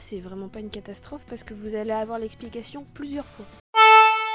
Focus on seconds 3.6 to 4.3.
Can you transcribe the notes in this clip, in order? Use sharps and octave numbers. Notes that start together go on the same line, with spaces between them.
A4